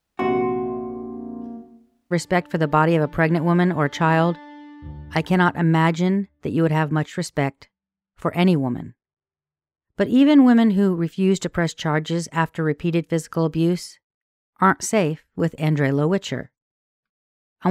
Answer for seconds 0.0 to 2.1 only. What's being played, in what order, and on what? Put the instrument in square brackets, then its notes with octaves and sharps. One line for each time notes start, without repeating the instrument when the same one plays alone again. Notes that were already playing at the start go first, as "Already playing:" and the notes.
[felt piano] A#1 C3 C6 [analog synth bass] A#3 [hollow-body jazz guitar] F#4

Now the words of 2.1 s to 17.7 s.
respect for the body of a pregnant woman or a child, I cannot imagine that you would have much respect for any woman. But even women who refuse to press charges after repeated physical abuse aren't safe with Andrelo Witcher. I